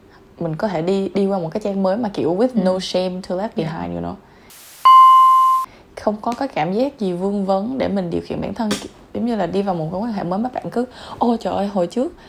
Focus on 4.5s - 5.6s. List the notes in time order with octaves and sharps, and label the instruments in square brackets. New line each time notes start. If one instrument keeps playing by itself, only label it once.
[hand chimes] C6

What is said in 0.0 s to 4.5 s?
mình có thể đi đi qua một cái trang mới mà kiểu with ừ. no shame to left behind you know